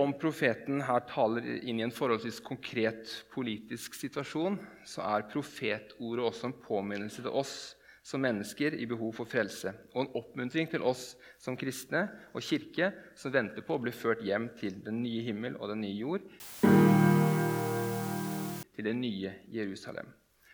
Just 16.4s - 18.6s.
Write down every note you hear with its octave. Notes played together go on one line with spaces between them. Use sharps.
A#2 D#3 G3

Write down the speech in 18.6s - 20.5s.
til det nye Jerusalem.